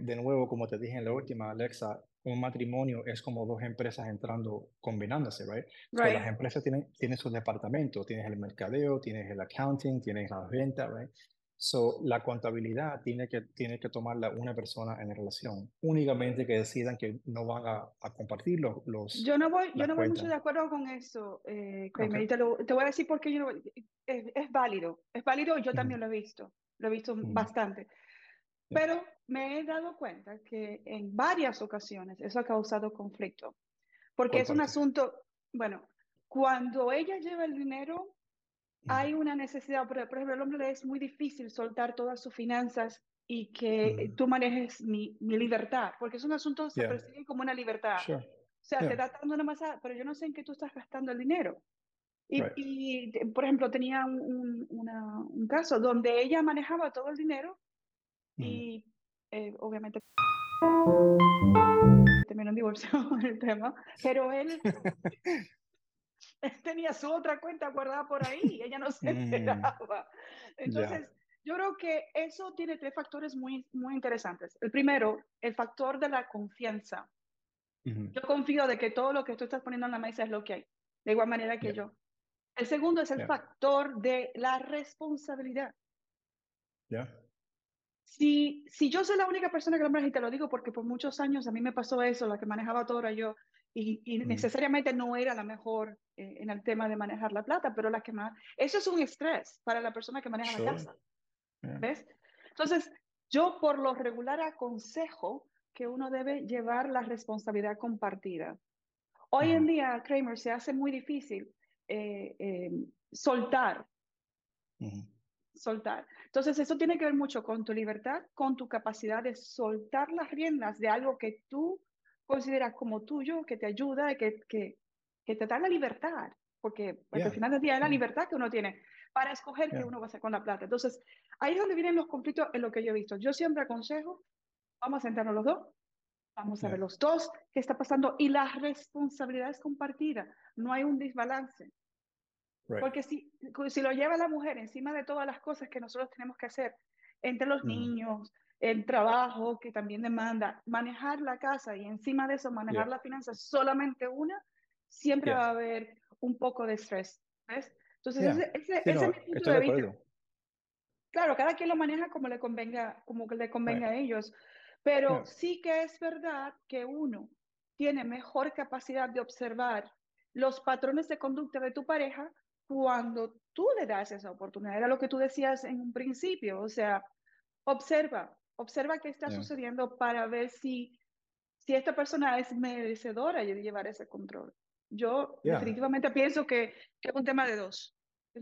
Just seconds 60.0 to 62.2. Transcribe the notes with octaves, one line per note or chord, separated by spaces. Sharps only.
D#6
E4
F3
C6
G2
A4
C2
A6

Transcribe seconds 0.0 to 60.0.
de nuevo, como te dije en la última, Alexa, un matrimonio es como dos empresas entrando, combinándose, right? So, las right. empresas tienen, tienen sus departamentos, tienes el mercadeo, tienes el accounting, tienes las ventas, right? So, la contabilidad tiene que, tiene que tomarla una persona en la relación, únicamente que decidan que no van a, a compartir los, Yo los, no voy, yo no voy mucho de acuerdo con eso, eh, Okay. te, lo- te voy a decir por qué yo no voy- es, es válido, es válido, yo también lo he visto, lo he visto ujú, bastante, yeah, pero me he dado cuenta que en varias ocasiones eso ha causado conflicto, porque ¿Cuál es un parte? asunto, bueno, cuando ella lleva el dinero, hay una necesidad, por, ejemplo, al hombre le es muy difícil soltar todas sus finanzas y que ujú, tú manejes mi, mi libertad, porque es un asunto, se Yeah, percibe como una libertad. sure. O sea, te Yeah, da dando una masa, pero yo no sé en qué tú estás gastando el dinero. Y, right. y te- por ejemplo, tenía un, un- una- un caso donde ella manejaba todo el dinero Ujú. y eh, obviamente